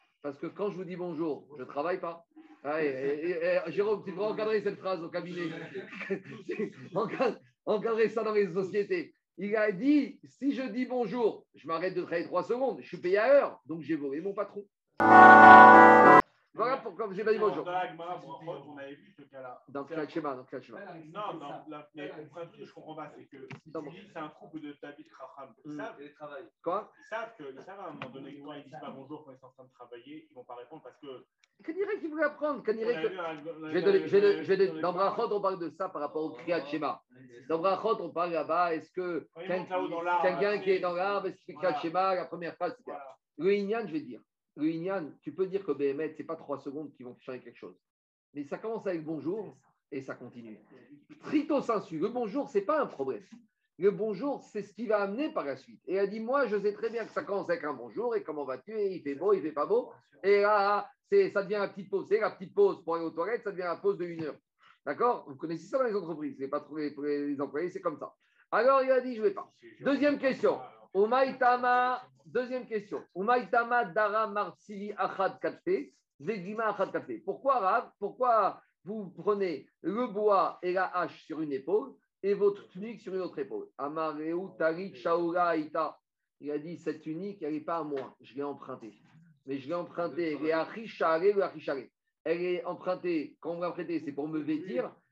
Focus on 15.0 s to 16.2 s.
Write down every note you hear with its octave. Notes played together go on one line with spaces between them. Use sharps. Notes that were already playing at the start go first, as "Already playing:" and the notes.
Already playing: A2 E3 B3 D4
F#4
F#4
E4 G4
D3 F#3 C4 E4 G4